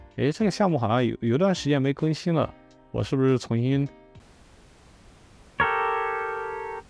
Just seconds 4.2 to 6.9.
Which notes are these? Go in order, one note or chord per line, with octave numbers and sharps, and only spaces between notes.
G4 A4 A#4 C#5